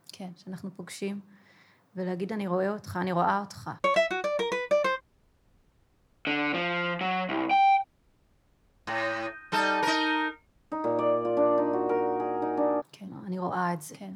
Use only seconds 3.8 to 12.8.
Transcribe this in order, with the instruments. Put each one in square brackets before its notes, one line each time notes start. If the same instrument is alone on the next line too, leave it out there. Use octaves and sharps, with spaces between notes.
[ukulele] C#5
E5
F#4
D5
A#4
B4
D5
C5
[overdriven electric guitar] D3
F3
F#3
C2
G5
[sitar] A2
G3 D#4 A4
D#4 A#4
[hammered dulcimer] D#4
A#2
D5
F4
D4
D#4
F#4
A#4
G#4
D#4
D4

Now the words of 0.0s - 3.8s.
כן. שאנחנו פוגשים, ולהגיד, אני רואה אותך, אני רואה אותך.